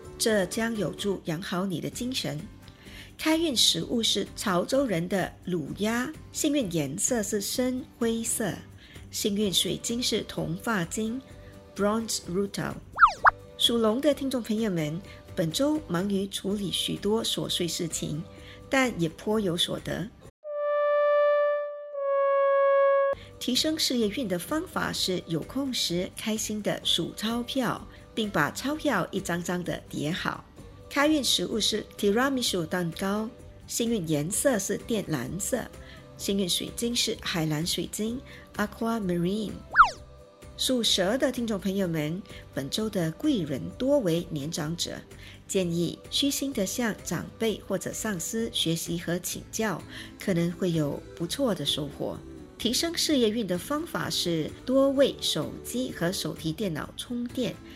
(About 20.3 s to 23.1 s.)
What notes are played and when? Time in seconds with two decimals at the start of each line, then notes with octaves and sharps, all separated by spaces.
20.45 D5
21.96 C#5